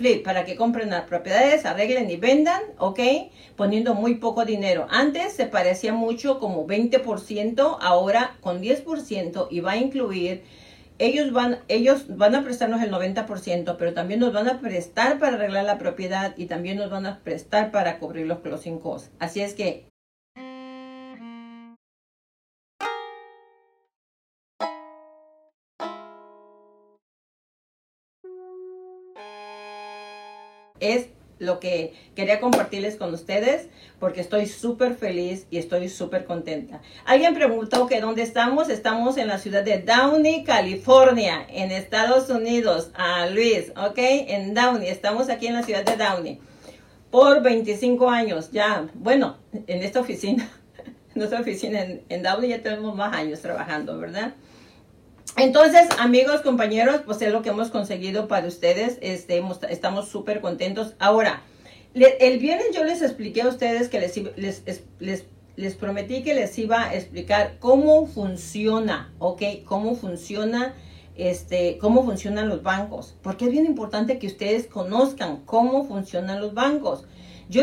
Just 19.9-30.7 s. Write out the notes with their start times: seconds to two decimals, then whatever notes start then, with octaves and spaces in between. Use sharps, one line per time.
20.37 C4
21.18 A#3
22.81 G4 G#4 A#4
24.60 D#4 E5 G#5 B5
25.80 G#3 E4 F4 E5
28.24 F#4
29.16 G#3 G#5 A5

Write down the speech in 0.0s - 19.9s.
flip, para que compren las propiedades, arreglen y vendan, ¿ok? Poniendo muy poco dinero. Antes se parecía mucho como 20%, ahora con 10% y va a incluir ellos van, ellos van a prestarnos el 90%, pero también nos van a prestar para arreglar la propiedad y también nos van a prestar para cubrir los closing costs. Así es que